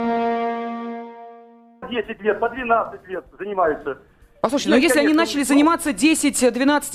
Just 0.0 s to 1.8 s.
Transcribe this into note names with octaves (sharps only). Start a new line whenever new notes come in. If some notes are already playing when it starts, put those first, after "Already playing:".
Already playing: A#3